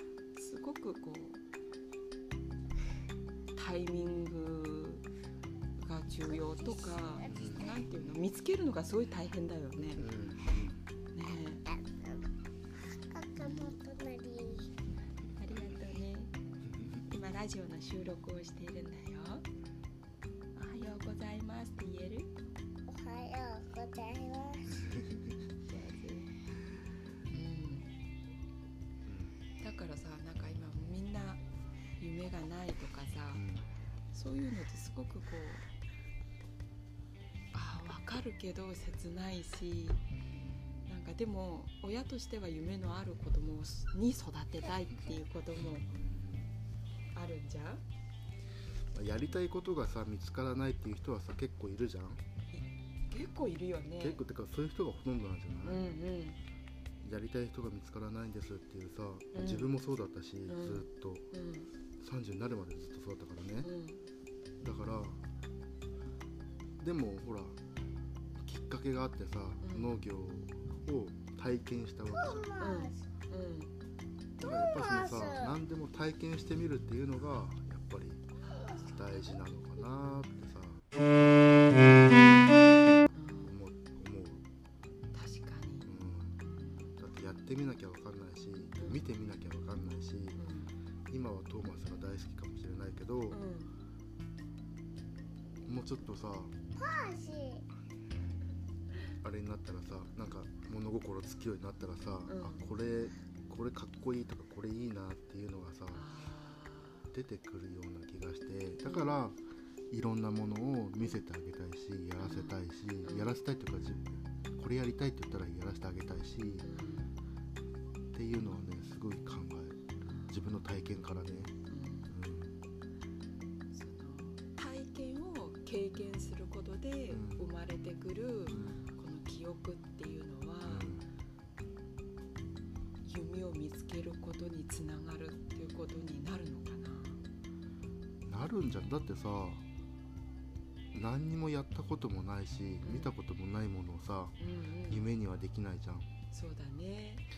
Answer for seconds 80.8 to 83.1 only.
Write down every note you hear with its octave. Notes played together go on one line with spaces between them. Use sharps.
D3
C3
B3
D4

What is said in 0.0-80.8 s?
すごくこうタイミングが重要とか、なんていうの見つけるのがすごい大変だよね。うん。ねラジオの収録をしているんだよ。おはようございますって言える？おはようございますうん、だからさなんか今みんな夢がないとかさ、うんそういうのってすごくこうああ分かるけど切ないしなんなんかでも親としては夢のある子供に育てたいっていうこともあるんじゃ？んやりたいことがさ見つからないっていう人はさ結構いるじゃん、結構いるよね。結構てかそういう人がほとんどなんじゃうんない、うんやりたい人が見つからないんですっていうさ、ん。自分もそうだったし、ん。ずっと。うん。30になるまでずっとそうだったからね、う ん。だからでもほらきっかけがあってさ、ん。農業を体験したわけじゃん。うんだからやっぱそのさ何でも体験してみるっていうのがやっぱり大事なのかなってさ